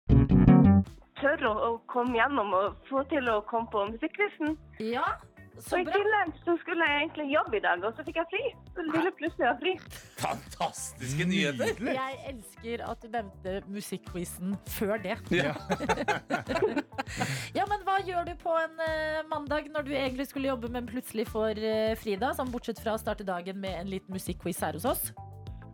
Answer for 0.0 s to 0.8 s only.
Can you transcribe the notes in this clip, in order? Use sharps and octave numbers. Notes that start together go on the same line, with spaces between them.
B1 A#2 C#3
F#1 F#2 B2
D3 F#3 A#3 C4
F#2 G3